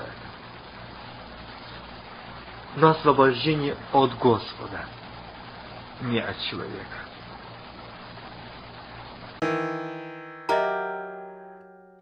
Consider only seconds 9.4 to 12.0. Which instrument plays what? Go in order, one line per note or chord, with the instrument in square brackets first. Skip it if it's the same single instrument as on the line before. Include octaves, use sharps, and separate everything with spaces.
[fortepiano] D#3 E3
[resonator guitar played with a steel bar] F#3 G4 A#4 [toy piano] D#5 E5 A#5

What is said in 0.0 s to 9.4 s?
это. Но освобождение от Господа, не от человека.